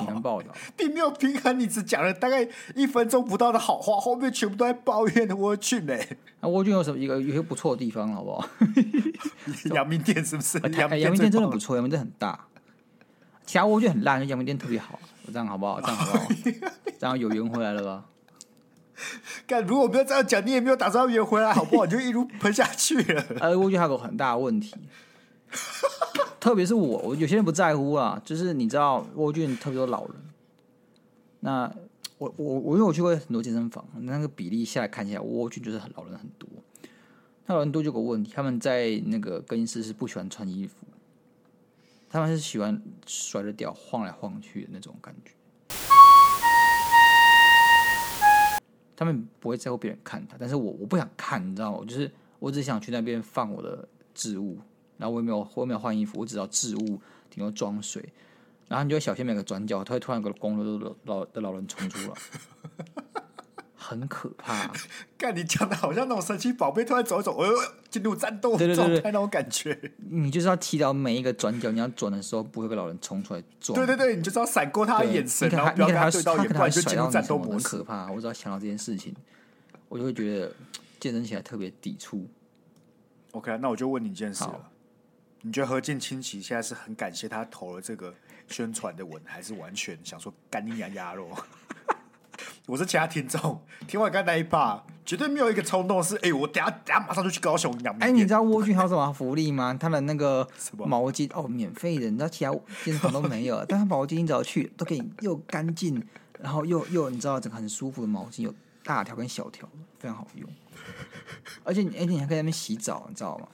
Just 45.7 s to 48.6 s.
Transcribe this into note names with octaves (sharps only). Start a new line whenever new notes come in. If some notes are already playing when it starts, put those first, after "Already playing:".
C#6
A#5
A#5
G#5